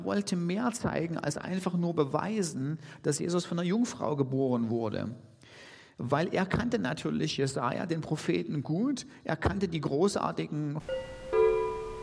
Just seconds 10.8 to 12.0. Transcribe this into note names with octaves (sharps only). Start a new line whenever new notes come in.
C5
F#4 A4 B5